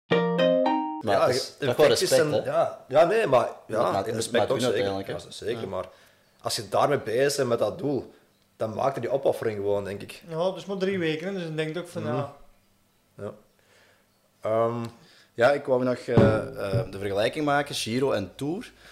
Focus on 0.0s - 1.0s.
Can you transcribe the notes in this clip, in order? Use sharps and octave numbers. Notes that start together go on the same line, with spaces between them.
F3 A#4 D5
C4 C5 D#5
D#4 G5 A#5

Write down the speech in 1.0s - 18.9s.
Maar ja, is, respect, en, ja, ja, nee, maar ja, respect ook zeker. Zeker, maar als je daarmee bezig bent met dat doel, dan maakt er die opoffering gewoon, denk ik. Ja, dus maar drie weken, dus dan denk ik ook van, ja... Ja. Um, ja, ik wou nog uh, uh, de vergelijking maken, Giro en Tour.